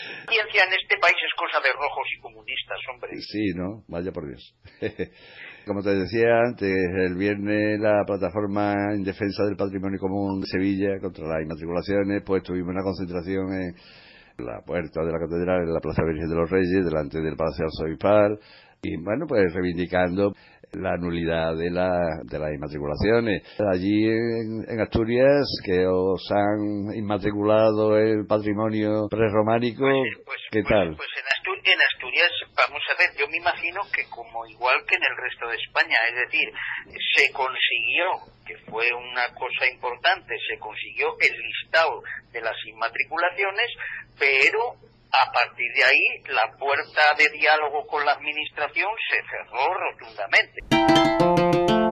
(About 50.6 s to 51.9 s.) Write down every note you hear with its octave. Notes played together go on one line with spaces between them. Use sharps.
E4 G5 A#5
E4
A5 C6
E4
F3
F3
F3
A3